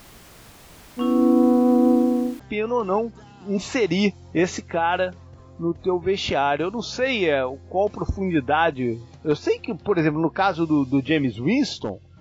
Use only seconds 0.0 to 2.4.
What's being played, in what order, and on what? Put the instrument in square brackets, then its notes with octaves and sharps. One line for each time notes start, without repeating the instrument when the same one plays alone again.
[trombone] B3 [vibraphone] C#4 E4